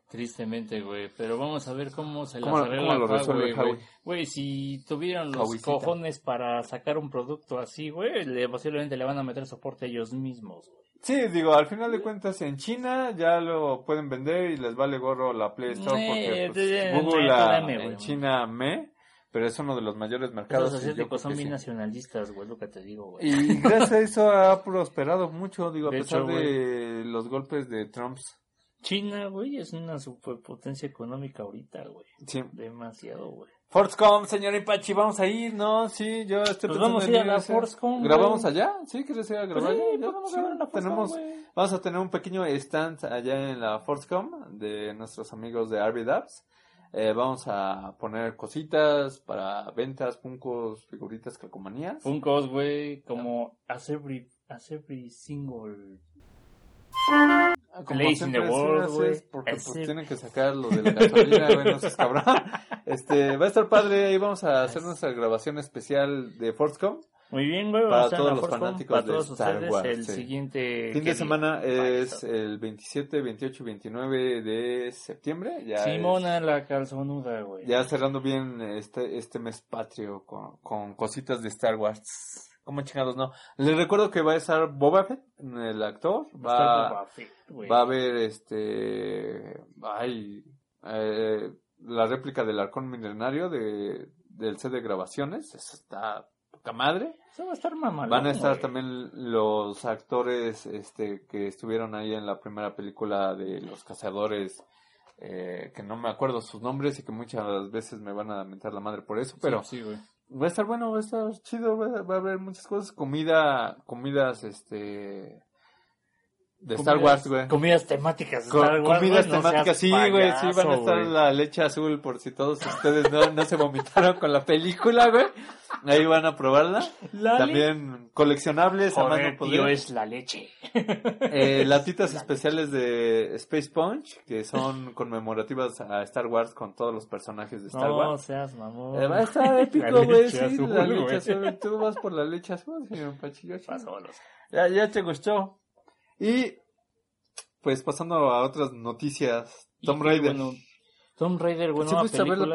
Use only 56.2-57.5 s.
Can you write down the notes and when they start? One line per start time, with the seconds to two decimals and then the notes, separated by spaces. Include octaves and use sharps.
56.93 C6
57.10 D4
57.26 F4